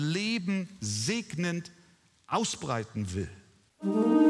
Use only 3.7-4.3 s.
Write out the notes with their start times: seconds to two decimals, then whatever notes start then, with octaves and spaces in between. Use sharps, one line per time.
3.83 G3 D#4
3.93 A3
4.03 A#3
4.12 D4